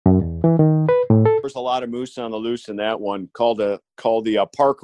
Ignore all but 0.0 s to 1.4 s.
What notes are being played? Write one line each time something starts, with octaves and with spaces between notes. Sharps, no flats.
F#2
E2
E3
D#3
B4
A2
A4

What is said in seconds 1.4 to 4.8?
was a lot of moose on the loose in that one. Called a called the uh, park